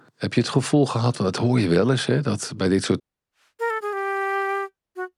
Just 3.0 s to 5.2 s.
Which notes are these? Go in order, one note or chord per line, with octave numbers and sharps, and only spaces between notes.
A#4
A4
G#4
G4
F#4